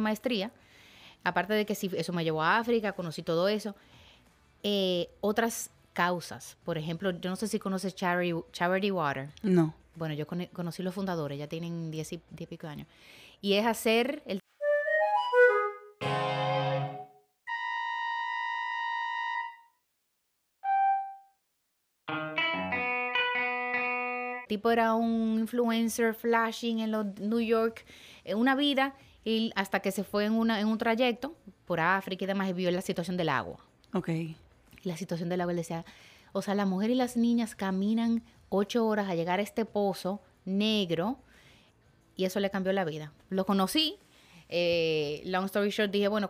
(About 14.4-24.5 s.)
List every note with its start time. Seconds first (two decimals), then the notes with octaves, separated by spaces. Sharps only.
14.61 D5
14.85 D#5
15.00 G#5
15.15 B5
15.32 B4
15.49 G#4
16.02 C#3 E3 G#3 C5 F#5
17.48 A#5 B5
20.64 G5
22.09 D#3
22.38 E4
22.54 F#2
22.72 B3
23.15 B4
23.35 B3
23.74 B3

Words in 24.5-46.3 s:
tipo era un influencer flashing en los New York, eh, una vida, y hasta que se fue en, una, en un trayecto por África y demás y vio la situación del agua Ok. y la situación del agua. Él decía, o sea, la mujer y las niñas caminan ocho horas a llegar a este pozo negro y eso le cambió la vida. Lo conocí. Eh, long story short, dije, bueno,